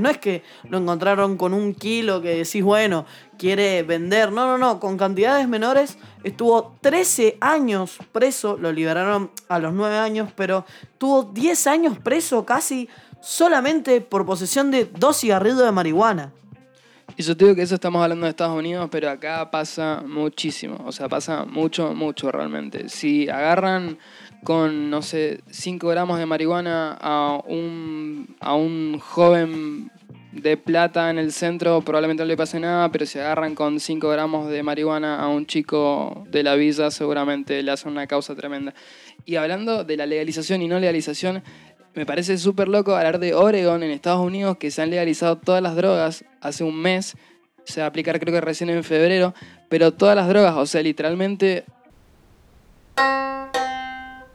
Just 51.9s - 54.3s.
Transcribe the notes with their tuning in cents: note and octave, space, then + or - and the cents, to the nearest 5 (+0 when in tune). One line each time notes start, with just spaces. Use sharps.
C4 +45
C4 -10